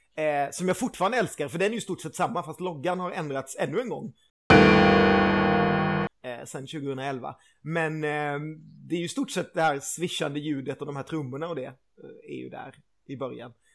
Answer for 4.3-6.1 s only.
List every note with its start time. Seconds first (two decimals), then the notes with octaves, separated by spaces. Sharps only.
4.50 G1 D#2 A3 F#6 D7